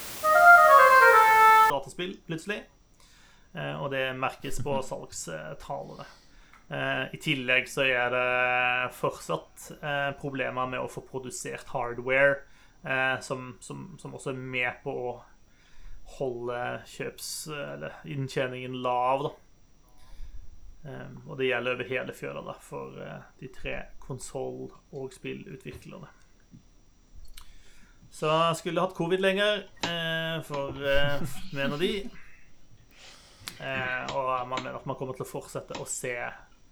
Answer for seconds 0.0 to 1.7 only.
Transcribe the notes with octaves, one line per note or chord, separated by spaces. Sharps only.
D#5
F5
F5
D#5
C#5
C5
C5
A#4
A4